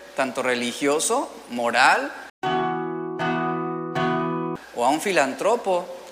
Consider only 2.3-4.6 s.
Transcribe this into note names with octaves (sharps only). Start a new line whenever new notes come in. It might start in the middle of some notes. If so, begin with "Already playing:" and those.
E3 B3 F#4
E3 B3 F#4
E3 B3 F#4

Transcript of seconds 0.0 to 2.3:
tanto religioso, moral